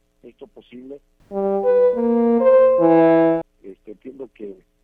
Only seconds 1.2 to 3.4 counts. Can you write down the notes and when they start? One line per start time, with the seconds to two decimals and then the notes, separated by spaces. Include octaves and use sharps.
1.32 G3
1.64 B4
1.96 A#3
2.41 C5
2.80 E3